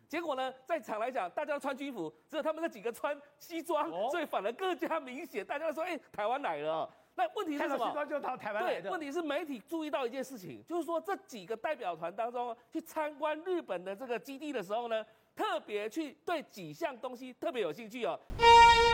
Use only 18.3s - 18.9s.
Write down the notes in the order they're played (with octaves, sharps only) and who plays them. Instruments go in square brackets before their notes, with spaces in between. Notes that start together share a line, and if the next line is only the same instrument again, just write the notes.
[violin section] A#4